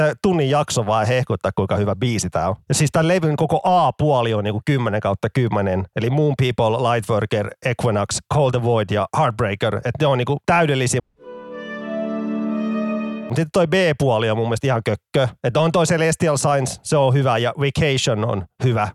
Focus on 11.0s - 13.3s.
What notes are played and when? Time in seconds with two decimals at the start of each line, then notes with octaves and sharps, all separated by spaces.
11.21 D3 F#3 A3 D4 B4
11.53 D5
11.86 E5
12.50 D#5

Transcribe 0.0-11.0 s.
tunnin jakso vaan hehkuttaa, kuinka hyvä biisi tää on. Ja siis tää levyn koko A-puoli on niinku 10 kautta 10. Eli Moon People, Lightworker, Equinox, Cold the Void ja Heartbreaker. Että ne on niinku täydellisiä.